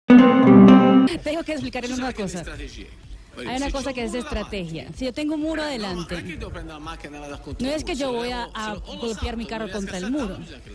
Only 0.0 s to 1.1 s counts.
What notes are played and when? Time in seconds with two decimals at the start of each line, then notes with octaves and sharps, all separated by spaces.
0.10 B3
0.18 C4
0.43 B2 G3
0.68 C4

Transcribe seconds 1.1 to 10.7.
tengo que explicarle Ci sono una cosa. Hay una cosa que es de estrategia. Si yo tengo un muro adelante, no es que yo voy a, a golpear mi carro contra el muro.